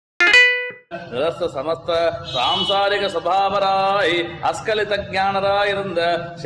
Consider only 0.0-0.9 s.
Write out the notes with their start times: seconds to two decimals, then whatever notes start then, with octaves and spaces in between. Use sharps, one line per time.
0.20 F4
0.27 G#4
0.33 B4